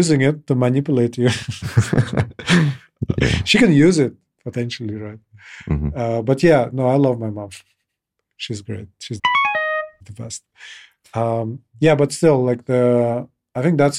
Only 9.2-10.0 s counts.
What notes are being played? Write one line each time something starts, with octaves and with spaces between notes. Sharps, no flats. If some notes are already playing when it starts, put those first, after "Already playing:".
B5
C#6
G#5
D#5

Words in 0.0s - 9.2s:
using it to manipulate you, she can use it potentially, right? Mhm. Uh, but yeah, no, I love my mom. She's great. She's